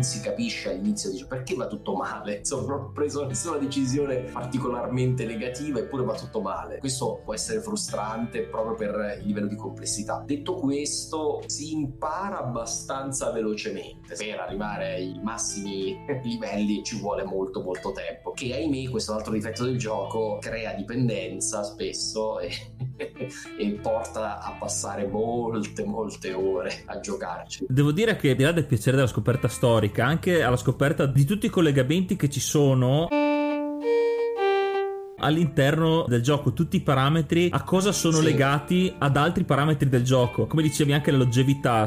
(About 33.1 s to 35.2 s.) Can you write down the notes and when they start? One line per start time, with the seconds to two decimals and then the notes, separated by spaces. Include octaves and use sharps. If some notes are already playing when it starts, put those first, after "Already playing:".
Already playing: D4
33.83 A#4
34.38 G4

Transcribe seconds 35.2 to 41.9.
all'interno del gioco, tutti i parametri a cosa sono sì. legati ad altri parametri del gioco. Come dicevi anche la longevità,